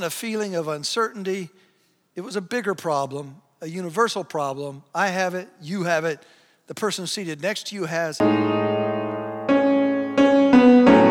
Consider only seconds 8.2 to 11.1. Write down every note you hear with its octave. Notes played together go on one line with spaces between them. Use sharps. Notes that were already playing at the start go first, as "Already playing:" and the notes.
Already playing: A2 G#3 D#4
C#4
C#4
B3
A2 F#3 A3 C#4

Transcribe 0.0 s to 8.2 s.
a feeling of uncertainty. It was a bigger problem, a universal problem. I have it, you have it, the person seated next to you has